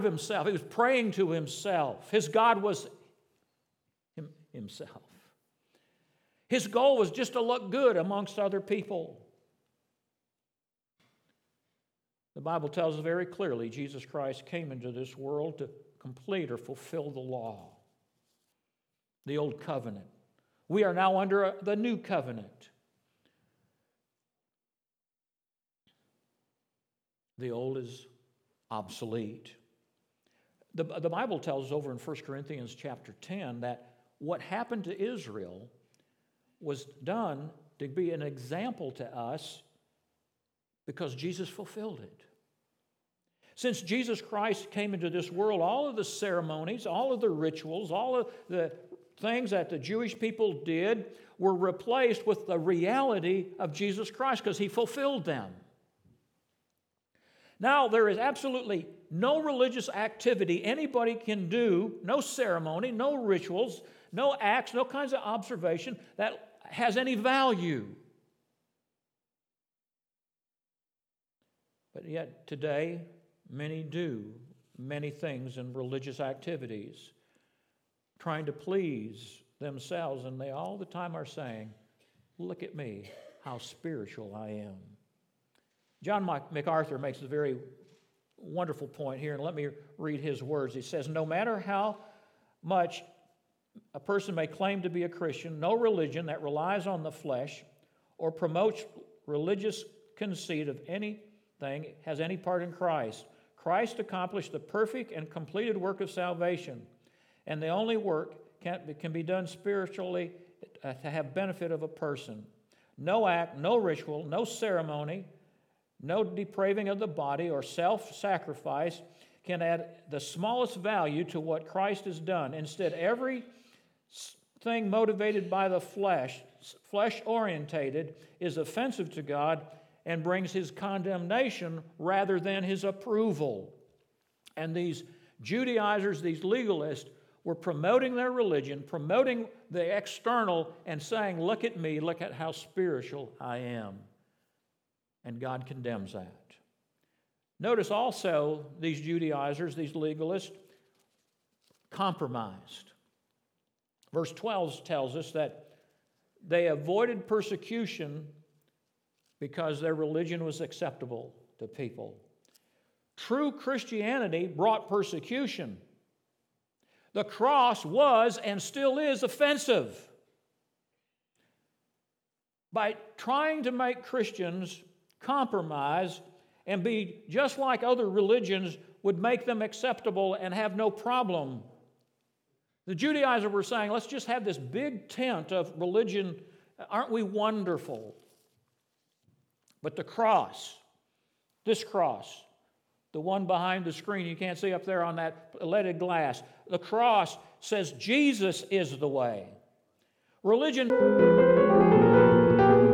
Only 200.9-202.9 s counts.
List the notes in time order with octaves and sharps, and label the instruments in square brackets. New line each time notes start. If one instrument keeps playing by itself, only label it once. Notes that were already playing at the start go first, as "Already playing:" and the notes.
Already playing: [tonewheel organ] C4 [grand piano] A#4 B4
[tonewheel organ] G#3
[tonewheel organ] F3 [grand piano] B4
[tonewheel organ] C4 [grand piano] C5
[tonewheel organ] G#3 [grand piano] C#5
[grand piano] G4
[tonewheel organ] F3
[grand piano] G#4
[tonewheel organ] A#2 [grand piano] A4
[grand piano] A#4
[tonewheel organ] F3 [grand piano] B4
[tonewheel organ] A#2
A#2
[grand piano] G4
[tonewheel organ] B3 [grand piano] G#4